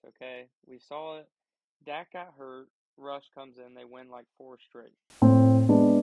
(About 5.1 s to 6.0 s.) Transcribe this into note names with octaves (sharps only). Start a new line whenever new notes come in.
A2 C4
G#3 B3 D4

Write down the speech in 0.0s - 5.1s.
okay? We saw it. Dak got hurt. Rush comes in. They win like four straight.